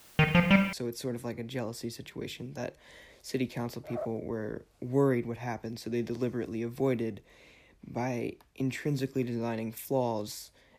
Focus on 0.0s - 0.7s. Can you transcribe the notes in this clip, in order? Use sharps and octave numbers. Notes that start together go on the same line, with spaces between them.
D#3
F3
G3